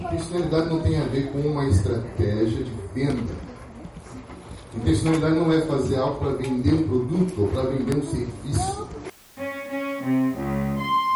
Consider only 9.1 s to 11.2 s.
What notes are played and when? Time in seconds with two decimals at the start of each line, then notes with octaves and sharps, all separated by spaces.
9.37 C#4
9.69 C#4
10.03 C3
10.34 C#2
10.79 C6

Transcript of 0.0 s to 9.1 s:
Intencionalidade não tem a ver com uma estratégia de venda. Intencionalidade não é fazer algo para vender um produto ou para vender um serviço,